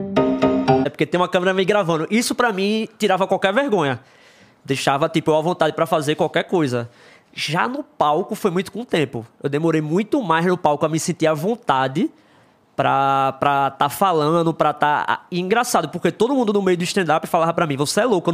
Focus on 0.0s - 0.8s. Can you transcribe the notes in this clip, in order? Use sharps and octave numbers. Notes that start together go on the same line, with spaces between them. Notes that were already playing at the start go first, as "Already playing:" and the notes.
Already playing: G3
C2 D#5
C2 D#5
C3 G5